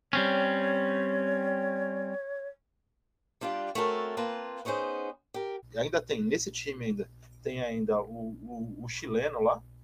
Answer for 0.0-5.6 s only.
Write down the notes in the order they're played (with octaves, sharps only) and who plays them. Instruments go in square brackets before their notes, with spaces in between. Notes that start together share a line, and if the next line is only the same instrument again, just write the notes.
[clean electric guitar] G3 C4 C#4 [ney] C#5
[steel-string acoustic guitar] G3 D4 F4 G4 D5
A3 C4 C#4 F#4 A4 A#4
A#3 C4 F4 B4 A5
B3 C#4 D#4 G#4 C5
G4 A#4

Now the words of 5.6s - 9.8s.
E ainda tem, nesse time ainda, tem ainda o, o, o chileno lá,